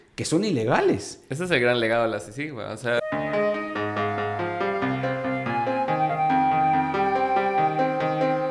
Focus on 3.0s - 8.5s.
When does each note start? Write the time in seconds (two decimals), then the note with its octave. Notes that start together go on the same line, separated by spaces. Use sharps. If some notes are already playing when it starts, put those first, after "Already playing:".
Already playing: D#5
3.12 D2
3.33 G#3
3.54 D#4
3.75 G#2
3.96 G#2 F5
4.18 G#2
4.39 F3
4.60 G3
4.82 C2
5.03 C4
5.24 C2 F5
5.45 A#2 G#5
5.66 C4 G#5
5.87 D#3 G#5
5.98 G5
6.07 D#3 F5
6.17 G5
6.30 F2
6.51 D#3
6.73 F2
6.94 G3
7.15 C4
7.36 G3
7.58 D#3
7.79 C4
8.00 D#3
8.21 C4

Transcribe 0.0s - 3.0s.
que son ilegales. Ese es el gran legado de la CICIG, o sea...